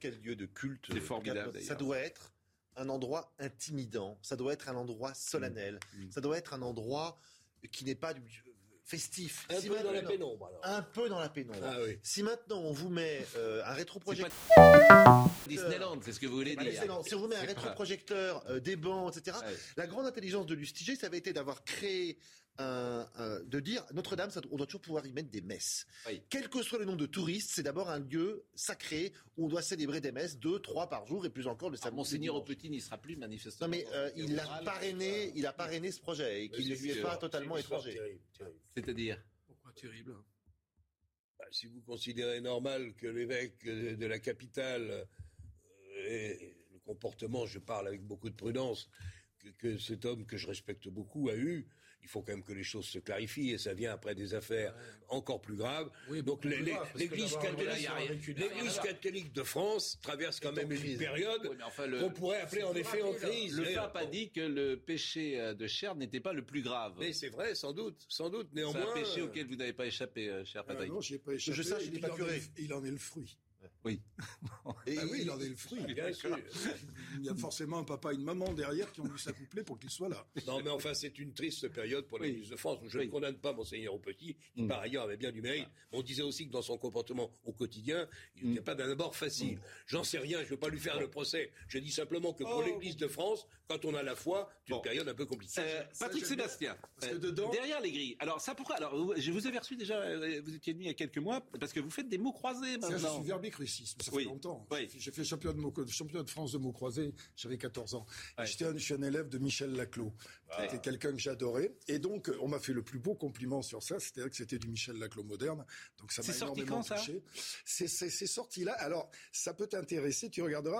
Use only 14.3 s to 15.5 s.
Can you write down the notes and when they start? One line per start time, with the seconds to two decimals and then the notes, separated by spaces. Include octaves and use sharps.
14.50 E5
14.57 E2 D5
14.74 D4
14.82 E5
14.90 G3
15.06 B2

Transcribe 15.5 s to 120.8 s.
pas Disneyland, c'est ce que vous voulez C'est dire. Disneyland. Si on vous met un C'est rétroprojecteur, euh, des bancs, etc. La grande intelligence de Lustiger, ça avait été d'avoir créé un, un- de dire Notre-Dame, on doit toujours pouvoir y mettre des messes. Oui. Quel que soit le nombre de touristes, c'est d'abord un lieu sacré où on doit célébrer des messes, deux, trois par jour et plus encore le Ah, samedi. Monseigneur dimanche. Aupetit n'y sera plus manifestement. Non mais euh, il a parrainé, il a parrainé ce projet et qu'il ne c'est lui est pas totalement C'est étranger. C'est-à-dire Pourquoi terrible Bah, si vous considérez normal que l'évêque de la capitale euh, ait le comportement, je parle avec beaucoup de prudence, que, cet homme que je respecte beaucoup a eu, il faut quand même que les choses se clarifient et ça vient après des affaires encore plus graves. Oui, Donc l'Église catholique, il catholique de France traverse quand même une période Oui, enfin, qu'on pourrait appeler en effet en crise. Le pape a dit que le péché euh, de chair n'était pas le plus grave. Mais c'est vrai, sans doute, sans doute. C'est Néanmoins, un péché euh, auquel vous n'avez pas échappé, euh, cher Ah Patrick. non, j'y ai pas échappé. je sache, il pas en curé. est- Il en est le fruit. Oui. Et oui, il en est le fruit. Bien sûr. Il y a forcément un papa et une maman derrière qui ont dû s'accoupler pour qu'il soit là. Non, mais enfin, c'est une triste période pour l'Église de France. Je ne condamne pas Monseigneur Petit, qui Mm. par ailleurs avait bien du mérite. On disait aussi que dans son comportement au quotidien, il Mm. n'était pas d'un abord facile. J'en sais rien, je ne veux pas lui faire le procès. Je dis simplement que pour Oh. l'Église de France, quand on a la foi, c'est une période un peu compliquée. Euh, Patrick Sébastien, euh, derrière les grilles. Alors ça pourquoi? Alors je vous ai reçu déjà, euh, vous étiez venu il y a quelques mois, parce que vous faites des mots croisés Ça, je suis ça fait longtemps. J'ai fait- J'ai fait champion de, mots- champion de France de mots croisés, j'avais 14 ans. J'étais un, je suis un élève de Michel Laclos, qui Ouais. était quelqu'un que j'adorais. Et donc, on m'a fait le plus beau compliment sur ça, c'est-à-dire que c'était du Michel Laclos moderne. Donc ça m'a C'est sorti énormément quand, touché. C'est sorti là. Alors, ça peut t'intéresser, tu regarderas.